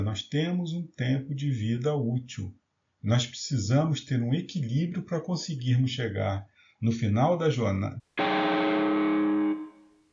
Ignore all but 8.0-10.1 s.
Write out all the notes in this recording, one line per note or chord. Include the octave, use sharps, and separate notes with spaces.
D#4 G#4 C#5 G5